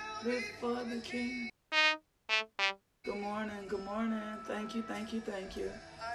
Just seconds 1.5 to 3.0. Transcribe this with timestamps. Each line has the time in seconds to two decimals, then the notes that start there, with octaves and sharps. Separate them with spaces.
1.72 D#4
2.29 A3
2.59 G3